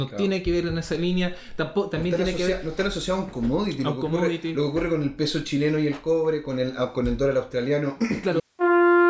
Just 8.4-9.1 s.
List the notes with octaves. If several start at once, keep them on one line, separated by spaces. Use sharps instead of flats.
F4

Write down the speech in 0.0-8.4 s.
Claro. tiene que ver en esa línea, tampoco, también tiene que ver... no están asociados a un commodity. A lo, que ocurre, commodity. lo que ocurre con el peso chileno y el cobre, con el, ah, con el dólar australiano Claro.